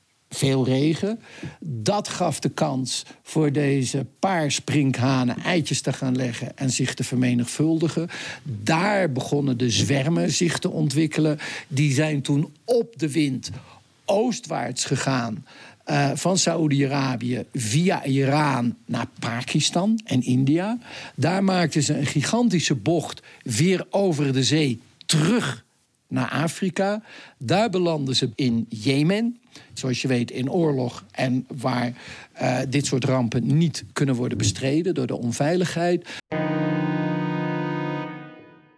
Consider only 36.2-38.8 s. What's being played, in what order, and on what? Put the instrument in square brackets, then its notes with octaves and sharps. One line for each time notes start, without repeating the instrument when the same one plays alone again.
[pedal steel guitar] D3 [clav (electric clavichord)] D#3 [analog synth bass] F3 [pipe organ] B3 D#4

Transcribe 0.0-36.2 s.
veel regen. Dat gaf de kans voor deze paar sprinkhanen eitjes te gaan leggen en zich te vermenigvuldigen. Daar begonnen de zwermen zich te ontwikkelen. Die zijn toen op de wind oostwaarts gegaan. Uh, van Saoedi-Arabië via Iran naar Pakistan en India. Daar maakten ze een gigantische bocht weer over de zee terug naar Afrika. Daar belanden ze in Jemen. Zoals je weet, in oorlog en waar uh, dit soort rampen niet kunnen worden bestreden door de onveiligheid.